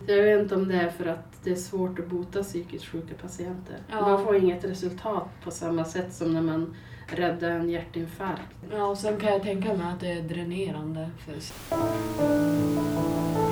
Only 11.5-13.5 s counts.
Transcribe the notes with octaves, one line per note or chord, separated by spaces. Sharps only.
E4
A2 D#4
E3 D4
A2
E4
E3 E4
E4
A2 A4